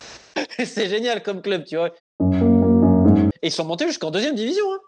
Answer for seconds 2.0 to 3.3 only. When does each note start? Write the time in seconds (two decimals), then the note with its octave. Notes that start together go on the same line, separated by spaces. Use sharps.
2.20 F#2
2.41 A#3
2.62 A#3
2.82 F#2
3.04 G#2